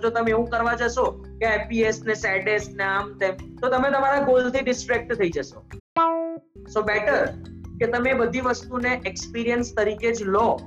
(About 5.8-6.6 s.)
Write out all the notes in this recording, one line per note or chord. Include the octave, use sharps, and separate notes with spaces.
E4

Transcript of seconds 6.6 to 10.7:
સો બેટર કે તમે બધી વસ્તુને એક્સપિરિયન્સ તરીકે જ લો